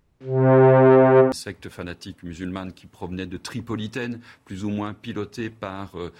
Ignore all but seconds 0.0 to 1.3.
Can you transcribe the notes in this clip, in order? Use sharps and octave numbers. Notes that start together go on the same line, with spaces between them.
C3